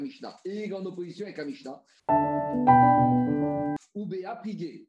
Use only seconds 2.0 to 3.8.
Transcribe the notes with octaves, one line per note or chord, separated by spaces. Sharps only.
D3 E5 A5
D4
D3
B3
B2 G5 B5
D4
B2
B3
D3
D4
D3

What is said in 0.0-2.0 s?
Mishnah. Et il est en opposition avec la Mishnah.